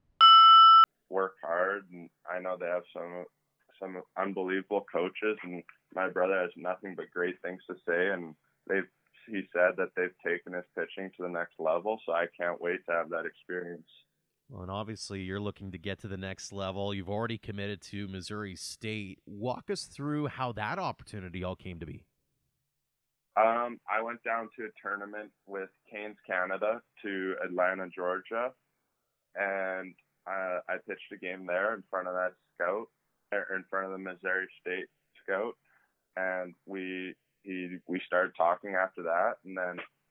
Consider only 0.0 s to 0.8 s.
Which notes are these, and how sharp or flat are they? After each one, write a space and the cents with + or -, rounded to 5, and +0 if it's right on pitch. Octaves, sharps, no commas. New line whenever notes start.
E6 +15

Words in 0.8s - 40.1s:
work hard and I know they have some some unbelievable coaches, and my brother has nothing but great things to say. And they've he said that they've taken his pitching to the next level, so I can't wait to have that experience. Well, and obviously you're looking to get to the next level. You've already committed to Missouri State. Walk us through how that opportunity all came to be. Um, I went down to a tournament with Canes Canada to Atlanta, Georgia, and uh, I pitched a game there in front of that scout in front of the Missouri State scout, and we he we started talking after that, and then